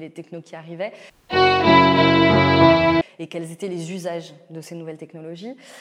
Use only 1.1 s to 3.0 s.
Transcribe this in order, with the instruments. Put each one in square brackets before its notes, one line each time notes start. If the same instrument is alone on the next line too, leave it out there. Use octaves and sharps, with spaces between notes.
[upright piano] F#1 [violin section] F#4
[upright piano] F#2 C#3 F#3 [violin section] E4
[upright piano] F#1 [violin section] E4
[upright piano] F#2 C#3 F#3
E2